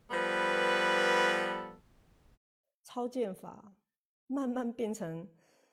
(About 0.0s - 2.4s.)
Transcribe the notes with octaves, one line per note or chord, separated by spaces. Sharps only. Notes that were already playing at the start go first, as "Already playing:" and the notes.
F3 G3 B3 A4 B4